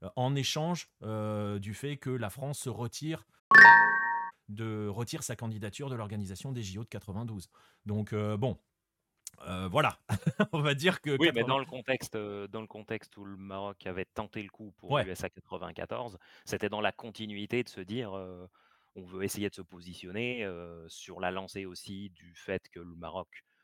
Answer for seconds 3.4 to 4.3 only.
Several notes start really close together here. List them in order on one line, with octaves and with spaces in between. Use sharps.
C#6 A6 G6 A#6 A#5